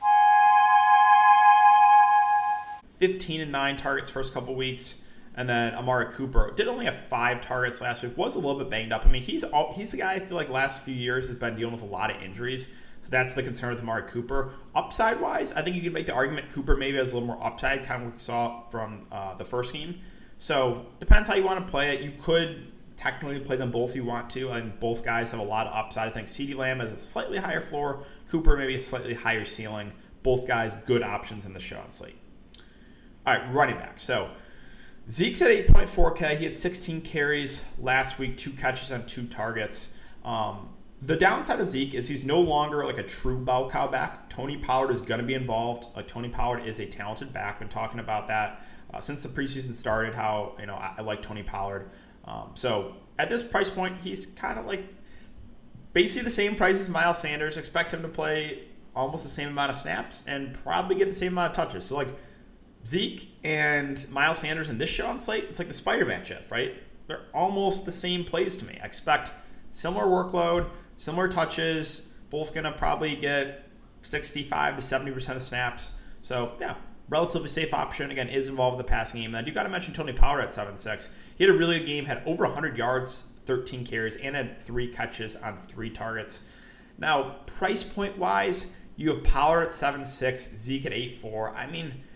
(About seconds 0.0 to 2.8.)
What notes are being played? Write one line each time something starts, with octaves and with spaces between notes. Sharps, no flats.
F#5 G#5 C6